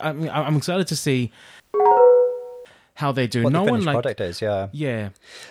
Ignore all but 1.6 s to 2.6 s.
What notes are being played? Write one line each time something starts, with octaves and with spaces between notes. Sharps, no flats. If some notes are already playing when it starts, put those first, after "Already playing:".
G#4
F#5
A#5
C5
B4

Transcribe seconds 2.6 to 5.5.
how they do. What no the one like. product is, yeah. Yeah.